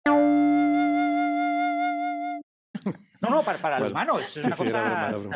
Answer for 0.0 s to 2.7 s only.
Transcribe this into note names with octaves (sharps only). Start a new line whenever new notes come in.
D4 F5